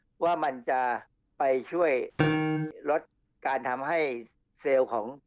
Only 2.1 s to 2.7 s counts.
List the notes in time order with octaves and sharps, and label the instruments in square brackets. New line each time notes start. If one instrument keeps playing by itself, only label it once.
[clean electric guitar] D#3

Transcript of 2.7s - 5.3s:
ลดการทำให้เซลล์ของ